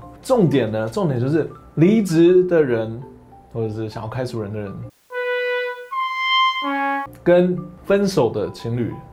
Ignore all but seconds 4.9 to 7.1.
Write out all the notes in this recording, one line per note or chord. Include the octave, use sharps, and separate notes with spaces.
B4
C6
C#4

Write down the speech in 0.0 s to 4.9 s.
重点呢，重点就是离职的人，或者是想要开除人的人，